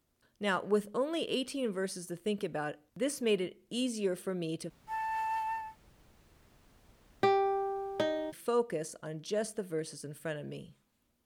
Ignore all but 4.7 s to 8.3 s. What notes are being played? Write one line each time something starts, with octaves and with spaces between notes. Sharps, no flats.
A5
G4
D#4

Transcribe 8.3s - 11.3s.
focus on just the verses in front of me.